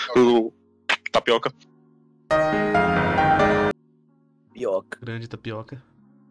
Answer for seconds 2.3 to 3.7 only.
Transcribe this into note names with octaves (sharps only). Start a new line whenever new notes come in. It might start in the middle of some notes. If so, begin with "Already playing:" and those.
D#3 D#5
G#3
F2 F5
G1
D#3 G5
G#3 D5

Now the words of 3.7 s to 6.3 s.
Tapioca. Grande tapioca.